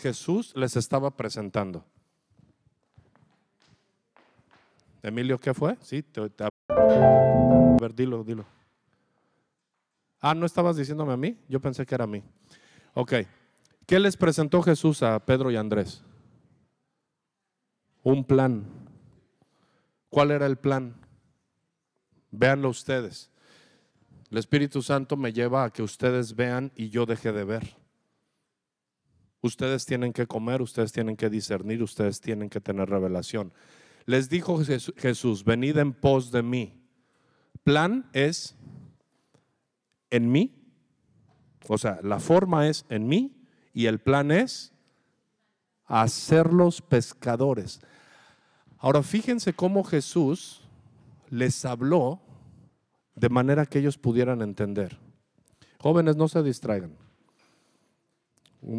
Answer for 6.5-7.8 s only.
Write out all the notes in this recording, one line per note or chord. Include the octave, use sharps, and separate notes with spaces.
D5
A3 C5 E5
C3
E5 G5
A3
E2
E2 C5 E5